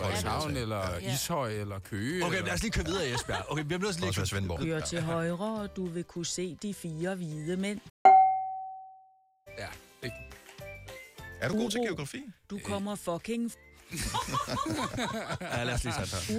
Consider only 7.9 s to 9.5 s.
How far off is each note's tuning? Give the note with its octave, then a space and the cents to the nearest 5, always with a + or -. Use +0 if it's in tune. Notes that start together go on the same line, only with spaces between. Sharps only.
F#5 +45